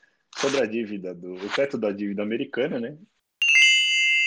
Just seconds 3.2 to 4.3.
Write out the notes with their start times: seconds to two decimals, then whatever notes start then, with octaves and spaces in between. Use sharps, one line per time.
3.42 F7
3.48 E7
3.55 C7
3.62 F#7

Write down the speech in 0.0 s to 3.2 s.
sobre a dívida do o teto da dívida americana, né?